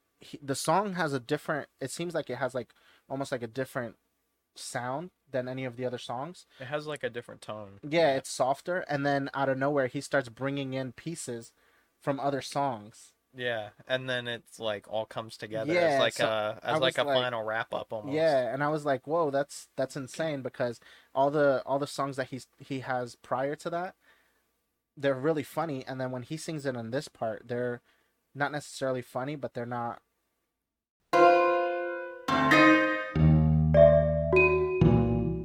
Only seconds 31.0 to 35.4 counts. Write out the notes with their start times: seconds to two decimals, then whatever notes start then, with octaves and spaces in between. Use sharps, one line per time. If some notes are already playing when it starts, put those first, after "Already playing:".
31.13 F4 B4 C5
32.28 D2 C4
32.51 D#4 C5 D#5 D#6 A6 A#6
33.15 D#2
33.74 D5 E5
34.33 F#4 D#7
34.81 C2 A#2 E3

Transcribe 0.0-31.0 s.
he the song has a different. It seems like it has like almost like a different sound than any of the other songs. It has like a different tone. Yeah, it's softer, and then out of nowhere he starts bringing in pieces from other songs. Yeah, and then it's like all comes together Yeah, as like so a as like a like- final wrap up almost. Yeah, and I was like, "Whoa, that's that's insane!" Because all the all the songs that he's he has prior to that, they're really funny, and then when he sings it on this part, they're not necessarily funny, but they're not.